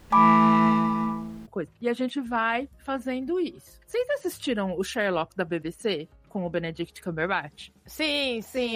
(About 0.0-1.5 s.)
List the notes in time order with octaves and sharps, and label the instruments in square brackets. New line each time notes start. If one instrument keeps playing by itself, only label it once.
[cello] E3 A3 [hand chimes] G#5 B5 D6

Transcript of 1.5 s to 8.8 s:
coisa? E a gente vai fazendo isso. Vocês assistiram o Sherlock da BBC? Com o Benedict Cumberbatch? Sim, sim,